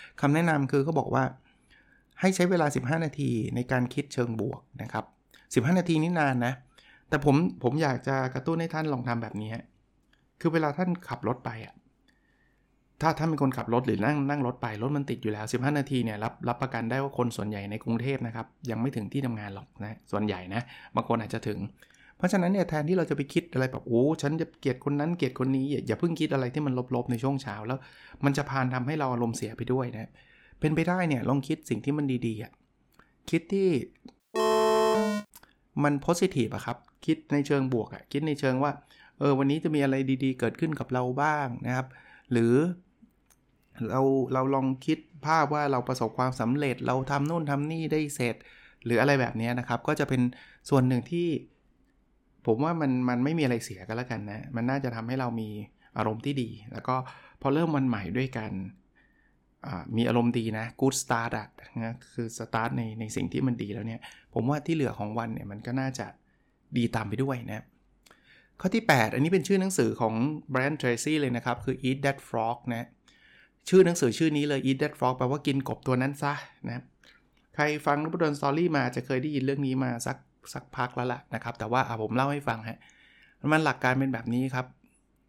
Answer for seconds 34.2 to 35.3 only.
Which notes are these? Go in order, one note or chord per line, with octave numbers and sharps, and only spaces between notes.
A3 F#4 C6
G#3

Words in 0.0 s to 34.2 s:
คำแนะนำคือเขาบอกว่า ให้ใช้เวลา 15 นาทีในการคิดเชิงบวกนะครับ 15 นาทีนี่นานนะ แต่ผมผมอยากจะกระตุ้นให้ท่านลองทำแบบนี้คือเวลาท่านขับรถไปอะ ถ้าถ้ามีคนขับรถหรือนั่งนั่งรถไป รถมันติดอยู่แล้ว 15 นาทีเนี่ยรับรับประกันได้ว่าคนส่วนใหญ่ในกรุงเทพนะครับ ยังไม่ถึงที่ทำงานหรอกนะ ส่วนใหญ่นะ บางคนอาจจะถึงเพราะฉะนั้นเนี่ยแทนที่เราจะไปคิดอะไรแบบโอ้ฉันจะเกลียดคนนั้นเกลียดคนนี้อย่าเพิ่งคิดอะไรที่มันลบๆในช่วงเช้าแล้วมันจะพานทำให้เราอารมณ์เสียไปด้วยนะเเป็นไปได้เนี่ยลองคิดสิ่งที่มันดีๆคิดที่